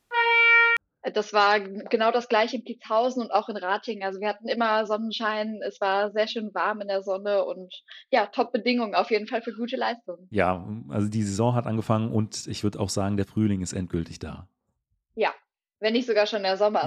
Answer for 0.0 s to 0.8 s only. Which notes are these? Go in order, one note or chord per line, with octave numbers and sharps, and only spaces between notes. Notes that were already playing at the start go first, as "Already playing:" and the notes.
A#4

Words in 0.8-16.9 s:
Das war genau das gleiche in Pietzhausen und auch in Ratingen. Also wir hatten immer Sonnenschein, es war sehr schön warm in der Sonne und ja, Top-Bedingungen auf jeden Fall für gute Leistungen. Ja, also die Saison hat angefangen und ich würde auch sagen, der Frühling ist endgültig da. Ja, wenn nicht sogar schon der Sommer.